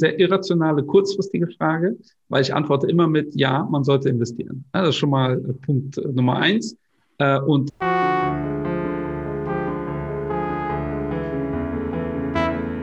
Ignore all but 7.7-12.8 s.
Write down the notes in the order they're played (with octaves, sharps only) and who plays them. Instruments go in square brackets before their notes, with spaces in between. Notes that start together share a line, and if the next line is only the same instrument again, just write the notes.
[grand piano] F3 [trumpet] F#4
[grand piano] D3
D2
G#3
F3
D3
D2
G#3
[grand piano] F3 [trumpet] G4
[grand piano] D3
D2
G#3
[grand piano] F3 [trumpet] G#4
[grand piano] D3
D2
G#3
E3
C#3
E2
A3
E3
C#3
[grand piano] E2 [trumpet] E4
[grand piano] A3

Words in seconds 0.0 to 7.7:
sehr irrationale, kurzfristige Frage, weil ich antworte immer mit Ja, man sollte investieren. Ja, das ist schon mal äh, Punkt äh, Nummer eins. Äh, und